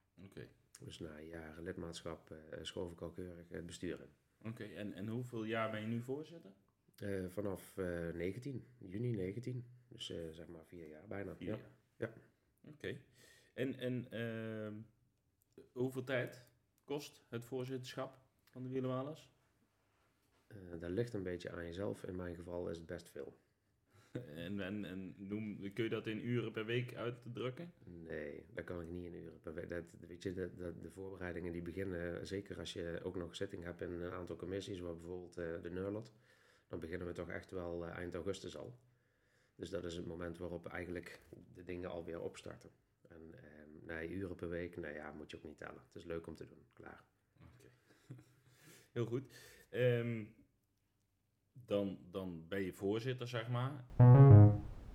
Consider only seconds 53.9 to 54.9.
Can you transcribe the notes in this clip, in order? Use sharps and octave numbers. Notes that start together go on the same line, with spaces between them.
B2
C#3
G#2